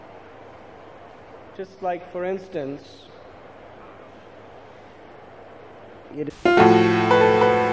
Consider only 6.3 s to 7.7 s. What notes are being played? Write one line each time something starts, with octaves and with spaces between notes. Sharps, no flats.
F4
A2 F3 A3 F#4
B4
A4
B4